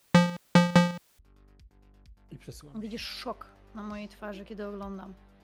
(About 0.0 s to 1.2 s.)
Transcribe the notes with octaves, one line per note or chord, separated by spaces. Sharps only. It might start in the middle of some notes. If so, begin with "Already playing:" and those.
F3
F3
F3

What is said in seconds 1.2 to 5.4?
I przesyłam. Widzisz szok na mojej twarzy, kiedy oglądam.